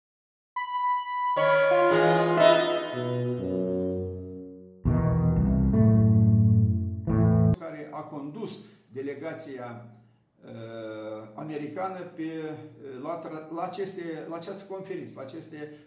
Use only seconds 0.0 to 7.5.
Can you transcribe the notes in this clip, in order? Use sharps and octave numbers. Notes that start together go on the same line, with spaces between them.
B5
D#3 C#5
F4
E3 G#3 D#4
B3 D#4 E5
B2
F#2
E2 B2 D#3
C2
F#2 A2 A3
E2 A2 E3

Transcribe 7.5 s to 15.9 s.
care a condus delegația uh, americană pe, uh, la, la, aceste, la această conferință, la aceste